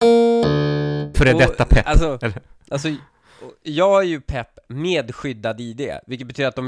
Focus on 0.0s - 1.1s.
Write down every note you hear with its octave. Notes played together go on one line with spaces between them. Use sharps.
A#3
D2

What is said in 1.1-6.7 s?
Före detta pepp? Alltså, alltså jag är ju pepp med skyddad ID, vilket betyder att de